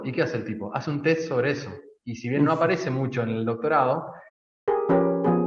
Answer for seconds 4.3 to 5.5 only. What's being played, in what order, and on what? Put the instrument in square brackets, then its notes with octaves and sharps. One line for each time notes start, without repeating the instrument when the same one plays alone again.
[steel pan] G4 G#4 A#4
F3 C#4 G4 A#4 B4
F3 B3 G#4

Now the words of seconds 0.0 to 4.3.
¿Y qué hace el tipo? Hace un test sobre eso. Y si bien no aparece mucho en el doctorado,